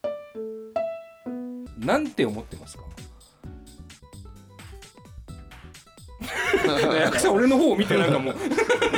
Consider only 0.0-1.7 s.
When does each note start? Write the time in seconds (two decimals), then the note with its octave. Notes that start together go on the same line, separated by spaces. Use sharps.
0.04 D5
0.35 A3
0.76 E5
1.26 B3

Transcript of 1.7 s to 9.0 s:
なんて思ってますか？役者俺の方を見てなんかもう。